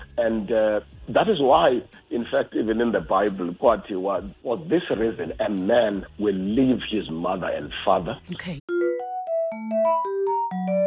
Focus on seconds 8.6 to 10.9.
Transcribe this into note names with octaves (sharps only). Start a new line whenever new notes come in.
F4
B4
F#5
E5
A3
E5
B5
G4
A#5
F#3
D5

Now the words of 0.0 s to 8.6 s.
And uh, that is why, in fact, even in the Bible, for this reason, a man will leave his mother and father okay.